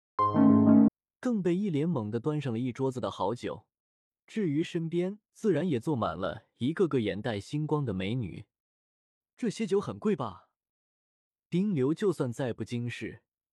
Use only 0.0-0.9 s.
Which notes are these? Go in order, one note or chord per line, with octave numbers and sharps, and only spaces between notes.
G#2 C6
D#3 A3 C#4
G#2
D#3 A3 C#4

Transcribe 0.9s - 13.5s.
更被一脸懵的端上了一桌子的好酒。至于身边，自然也坐满了一个个眼带星光的美女。这些酒很贵吧？丁流就算再不经世，